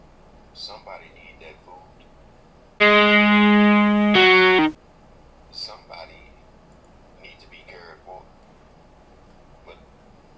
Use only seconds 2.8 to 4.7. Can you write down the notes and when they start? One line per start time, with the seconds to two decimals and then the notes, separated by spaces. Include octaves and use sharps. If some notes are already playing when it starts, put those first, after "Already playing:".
Already playing: G#3
4.15 F#3
4.58 D#3